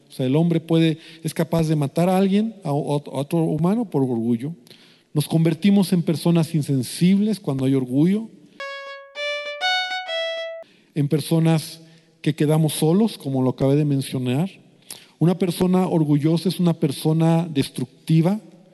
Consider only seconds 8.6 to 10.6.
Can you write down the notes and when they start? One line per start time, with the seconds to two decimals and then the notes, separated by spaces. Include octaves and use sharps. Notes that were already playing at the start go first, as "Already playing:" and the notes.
Already playing: C#5
9.15 D5
9.61 F#5
10.07 E5